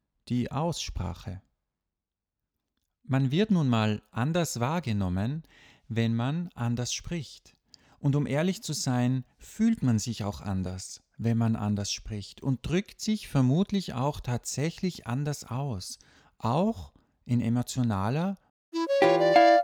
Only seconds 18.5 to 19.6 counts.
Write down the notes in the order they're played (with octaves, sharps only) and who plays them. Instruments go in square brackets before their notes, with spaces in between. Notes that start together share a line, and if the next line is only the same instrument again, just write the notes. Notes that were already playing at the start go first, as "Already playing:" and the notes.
[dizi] E4
C#5
[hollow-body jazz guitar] E3 F4 G4
[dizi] D5
[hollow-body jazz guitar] E4 [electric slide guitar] F5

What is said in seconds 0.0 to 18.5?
die Aussprache. Man wird nun mal anders wahrgenommen, wenn man anders spricht. Und um ehrlich zu sein, fühlt man sich auch anders, wenn man anders spricht und drückt sich vermutlich auch tatsächlich anders aus, auch in emotionaler